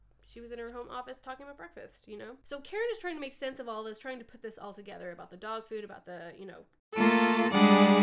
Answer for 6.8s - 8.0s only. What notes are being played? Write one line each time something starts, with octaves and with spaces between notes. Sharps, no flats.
A3 A#3 F4 A4
G3 G#3 D4 G#4 D5 F#5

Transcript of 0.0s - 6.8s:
she was in her home office talking about breakfast, you know? So Karen is trying to make sense of all this, trying to put this all together about the dog food, about the, you know,